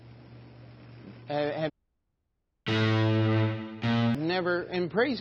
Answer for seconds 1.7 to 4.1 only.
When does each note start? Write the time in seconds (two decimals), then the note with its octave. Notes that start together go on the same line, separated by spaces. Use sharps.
2.68 A2 A3
3.83 A#2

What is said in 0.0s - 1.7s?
Have